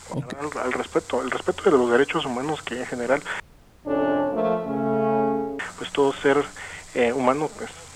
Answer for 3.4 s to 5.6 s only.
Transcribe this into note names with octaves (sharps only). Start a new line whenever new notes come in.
F2 G#2 C3 C#4 D4 A4
F3 A3 A#3
C#3 A3 C#4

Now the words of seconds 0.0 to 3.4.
al, respeto, el respeto de los derechos humanos que en general,